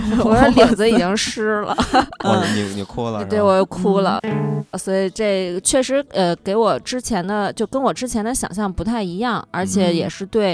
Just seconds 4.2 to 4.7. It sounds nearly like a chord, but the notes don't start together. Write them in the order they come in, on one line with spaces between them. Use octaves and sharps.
A3 G#3 D3